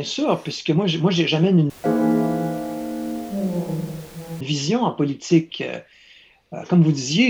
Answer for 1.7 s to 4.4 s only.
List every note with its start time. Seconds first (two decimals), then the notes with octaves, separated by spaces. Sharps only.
1.84 E3 A#3 D#4 G#4 C5 F5
3.30 G3
3.40 F#3
3.49 F3
3.58 E3
3.67 D#3
4.13 E3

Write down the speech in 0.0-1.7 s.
sûr, puisque moi, moi j'amène une